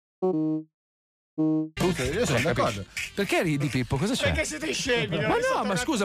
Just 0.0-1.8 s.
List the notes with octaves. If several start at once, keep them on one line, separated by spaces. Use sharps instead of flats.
F#3
D#3
D#3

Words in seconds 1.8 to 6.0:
tutto, io sono d'accordo. Perché ridi Pippo? Cosa c'è? Perché siete scemi? Ma no, ma scusa,